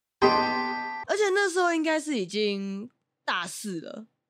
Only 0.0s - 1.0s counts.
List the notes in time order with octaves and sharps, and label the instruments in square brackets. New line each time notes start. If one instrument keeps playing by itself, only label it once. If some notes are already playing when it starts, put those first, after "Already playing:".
[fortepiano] B3 D#5 C6 [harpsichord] G4 [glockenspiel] A5 B6